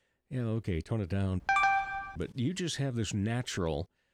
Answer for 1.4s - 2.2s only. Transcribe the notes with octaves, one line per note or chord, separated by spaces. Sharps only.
G5
D6
G5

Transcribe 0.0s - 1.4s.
yeah, okay, tone it down.